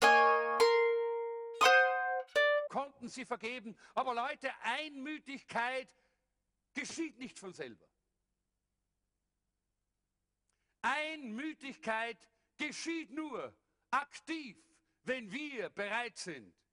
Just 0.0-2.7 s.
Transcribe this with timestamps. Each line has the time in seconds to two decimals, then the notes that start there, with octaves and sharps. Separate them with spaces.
0.02 A#3 C#5 D#5 G#5
0.60 A#4 C6
1.61 C5 F#5 C6 D#6
2.36 D5